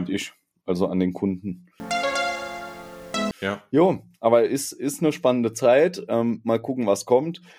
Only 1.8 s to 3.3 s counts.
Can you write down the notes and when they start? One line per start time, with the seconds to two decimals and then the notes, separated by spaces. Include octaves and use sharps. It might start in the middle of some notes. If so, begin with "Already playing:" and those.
Already playing: F3 A3 C#4
1.91 F5
2.03 C#5
2.15 F5
3.14 G#3 B3 D#4 E5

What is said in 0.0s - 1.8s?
Und ich. Also an den Kunden.